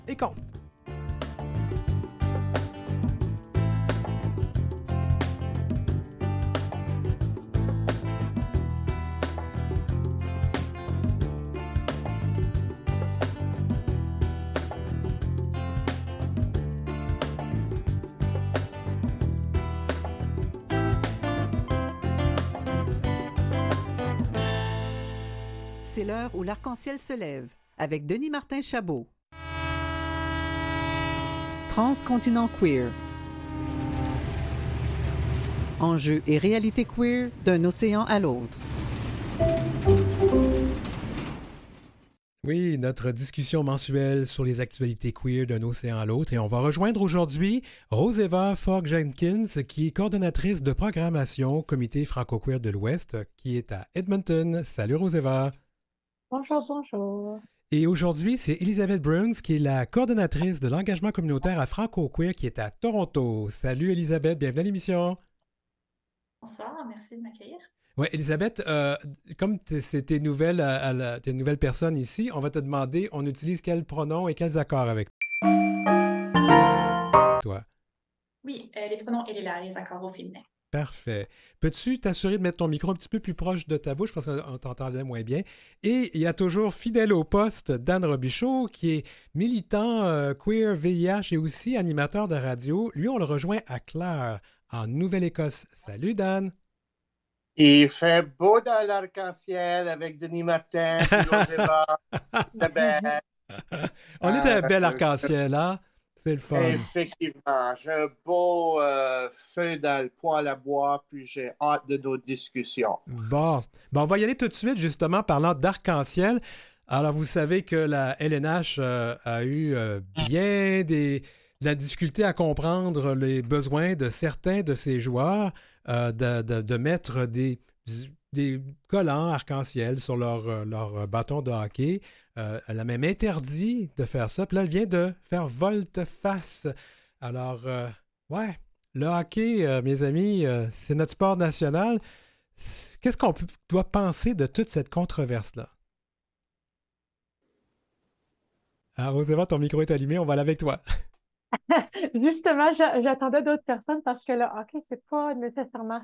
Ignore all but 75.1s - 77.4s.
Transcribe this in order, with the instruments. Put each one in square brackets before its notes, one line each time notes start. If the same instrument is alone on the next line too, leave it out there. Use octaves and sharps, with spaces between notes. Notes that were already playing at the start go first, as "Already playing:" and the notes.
[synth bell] D7
[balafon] G3 D#4 F5
[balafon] G3 F4 [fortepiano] D#5 G#5
[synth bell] F3 C6 G7 [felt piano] D4 A6
[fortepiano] D2 A#4 A#5 [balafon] E4 B5 [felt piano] F5
[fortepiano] C3 [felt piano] D#5 C#6 D#6 [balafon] A#5 C6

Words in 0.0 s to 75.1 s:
et compte. L'arc-en-ciel se lève avec Denis Martin Chabot. Transcontinent queer. Enjeux et réalité queer d'un océan à l'autre. Oui, notre discussion mensuelle sur les actualités queer d'un océan à l'autre. Et on va rejoindre aujourd'hui Roseva Fogg-Jenkins, qui est coordonnatrice de programmation au Comité franco-queer de l'Ouest, qui est à Edmonton. Salut Roseva. Bonjour, bonjour. Et aujourd'hui, c'est Elisabeth Bruns, qui est la coordonnatrice de l'engagement communautaire à franco-queer, qui est à Toronto. Salut Elisabeth, bienvenue à l'émission. Bonsoir, merci de m'accueillir. Ouais, Elisabeth, euh, comme c'est tes nouvelles, à- à la- t'es une nouvelle personne ici, on va te demander, on utilise quels pronoms et quels accords avec